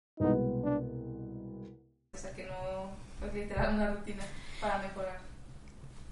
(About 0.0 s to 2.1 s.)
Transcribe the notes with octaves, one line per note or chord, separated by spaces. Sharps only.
C2 B2 G#3 B3 D#4
D4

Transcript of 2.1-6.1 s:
O sea, que no, pues literal, una rutina para mejorar